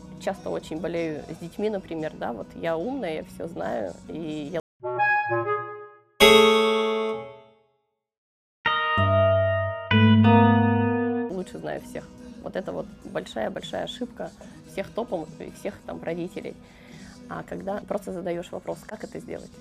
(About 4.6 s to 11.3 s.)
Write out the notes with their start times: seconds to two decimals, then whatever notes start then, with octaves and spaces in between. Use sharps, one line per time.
4.82 B2
4.98 G#5
5.29 A#2
5.44 G#4
6.21 A3 G#4 C#5
8.66 A#4 D#5
8.97 G2 E5
9.91 G#2 A3 B4
10.24 A#3 B3